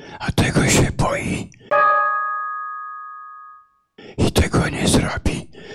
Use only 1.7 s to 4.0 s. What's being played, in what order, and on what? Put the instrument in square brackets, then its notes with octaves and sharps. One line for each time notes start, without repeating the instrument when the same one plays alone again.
[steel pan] D5 D#5 G#5 [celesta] C#6 D#6 G#6